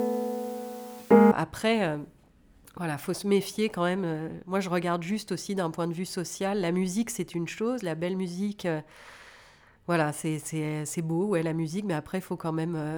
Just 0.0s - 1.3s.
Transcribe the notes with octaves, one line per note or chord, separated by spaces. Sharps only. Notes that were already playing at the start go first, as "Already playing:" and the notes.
Already playing: A3 B3
G#3 A#3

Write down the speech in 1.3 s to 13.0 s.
Après. euh, voilà, faut se méfier quand même. moi, je regarde juste aussi d'un point de vue social. La musique, c'est une chose. La belle musique, voilà, c'est- c'est c'est beau, ouais, la musique. Mais après, il faut quand même,